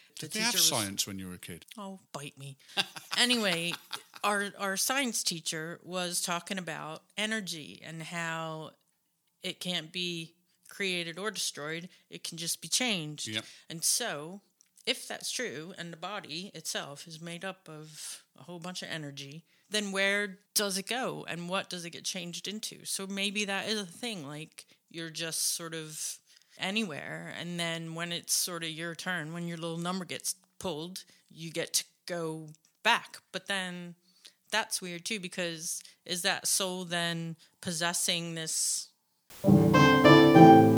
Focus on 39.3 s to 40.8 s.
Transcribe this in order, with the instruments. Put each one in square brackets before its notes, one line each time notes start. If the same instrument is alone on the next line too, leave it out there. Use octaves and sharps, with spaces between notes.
[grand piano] E2 D3 G3
[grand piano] D3 C4 A4 [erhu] C5
[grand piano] D3 C4 E4 A4 [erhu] D5
[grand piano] A2 E3 C4 G4 [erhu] G5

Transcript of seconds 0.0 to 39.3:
The did they have was- science when you were a kid? Oh, bite me. anyway, our our science teacher was talking about energy and how it can't be created or destroyed. It can just be changed. Yep. And so, if that's true and the body itself is made up of a whole bunch of energy, then where does it go and what does it get changed into? So maybe that is a thing like you're just sort of anywhere and then when it's sort of your turn when your little number gets pulled you get to go back but then that's weird too because is that soul then possessing this